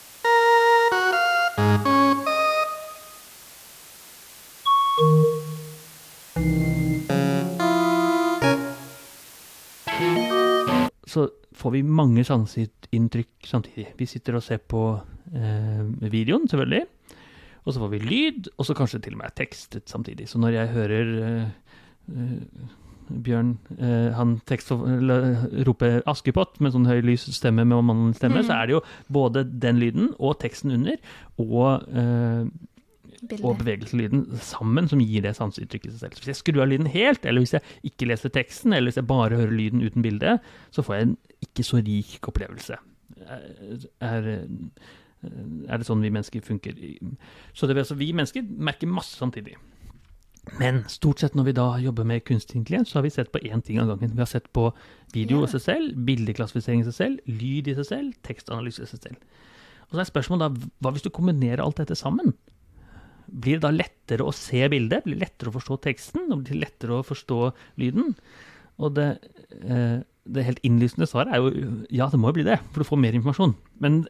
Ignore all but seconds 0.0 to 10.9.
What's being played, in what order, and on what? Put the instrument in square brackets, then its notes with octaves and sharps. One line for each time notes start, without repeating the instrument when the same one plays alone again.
[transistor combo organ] A#4
F#4
F5
G#2
C#4
D#5
[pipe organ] C#6
D#3
[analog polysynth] C2 D#3 C7 [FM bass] E3
[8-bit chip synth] C#3 [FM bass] F3 [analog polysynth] F#3
[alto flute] E4 [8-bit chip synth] F4 [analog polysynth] D#6
[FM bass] C3 [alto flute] C#4 [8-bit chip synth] A#4 G#5
[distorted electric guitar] G#3 E4 [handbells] A5 C#7
[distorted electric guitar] E3 [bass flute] F4
[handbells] A#3 [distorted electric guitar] D#5
[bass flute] F#4 [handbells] D6 D#6 G6
[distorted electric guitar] F2 D3 [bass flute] B3 [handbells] C#5 A5 C6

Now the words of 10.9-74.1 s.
Så får vi mange sanseinntrykk samtidig. Vi sitter og ser på eh, videoen, selvfølgelig. Og så får vi lyd, og så kanskje til og med tekstet samtidig. Så når jeg hører eh, eh, Bjørn eh, han tekst, roper 'Askepott' med sånn høy lys stemme med mannen stemme, Mm. så er det jo både den lyden og teksten under, og, eh, og bevegelseslyden sammen som gir det sanseinntrykket i seg selv. Så hvis jeg skrur av lyden helt, eller hvis jeg ikke leser teksten, eller hvis jeg bare hører lyden uten bilde, så får jeg en ikke så rik opplevelse. Er, er, er det sånn vi mennesker funker? Så det altså, vi mennesker merker masse samtidig. Men stort sett når vi da jobber med kunstig intelligens, så har vi sett på én ting av gangen. Vi har sett på video i seg selv, bildeklassifisering i seg selv, lyd i seg selv, tekstanalyse i seg selv. Og så er spørsmålet da, hva hvis du kombinerer alt dette sammen? Blir det da lettere å se bildet? Blir det lettere å forstå teksten? Og blir det lettere å forstå lyden? Og det, eh, det helt innlysende svaret er jo ja, det må jo bli det, for du får mer informasjon. Men